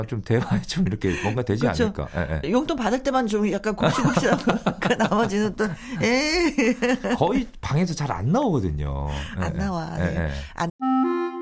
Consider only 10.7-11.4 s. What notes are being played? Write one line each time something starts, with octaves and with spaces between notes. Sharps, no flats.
C4
F4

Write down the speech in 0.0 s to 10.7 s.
네. 좀 대화에 좀 이렇게 뭔가 되지 그렇죠. 않을까. 예, 예. 용돈 받을 때만 좀 약간 굽시굽시하고 그 나머지는 또 에이. 거의 방에서 잘안 나오거든요. 예, 안 나와. 예, 예. 안